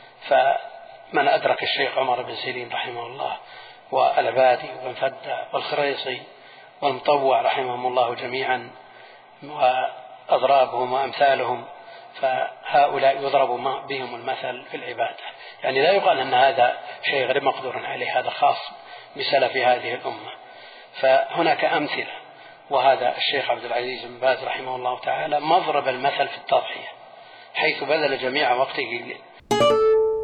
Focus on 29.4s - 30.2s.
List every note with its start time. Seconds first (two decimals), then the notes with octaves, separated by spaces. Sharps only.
29.51 G#4
29.60 D5
29.70 A4